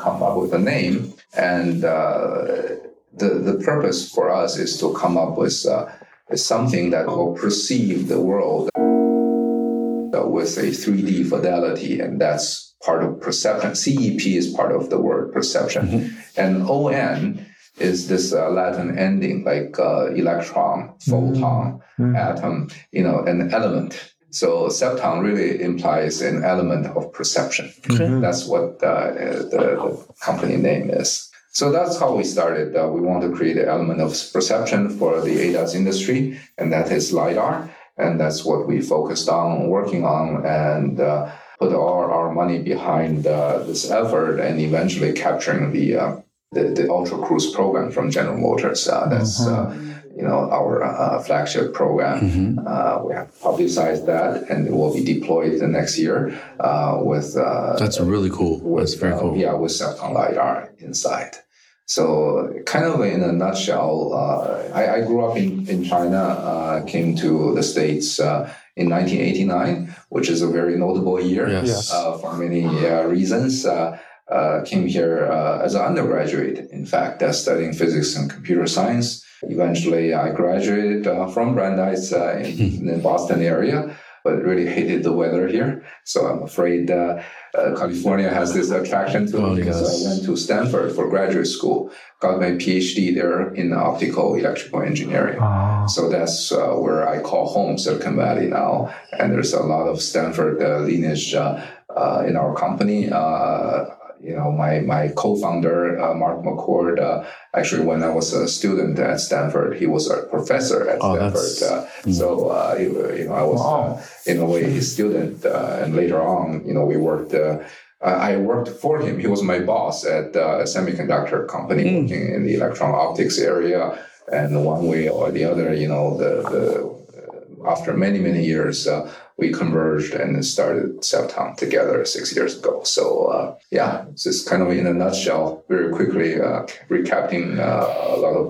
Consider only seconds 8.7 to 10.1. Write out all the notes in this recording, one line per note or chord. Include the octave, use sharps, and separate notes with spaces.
A#3 C#4 E4 A#4 E5 F#5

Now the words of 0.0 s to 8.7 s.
come up with a name and uh, the, the purpose for us is to come up with uh, something that will perceive the world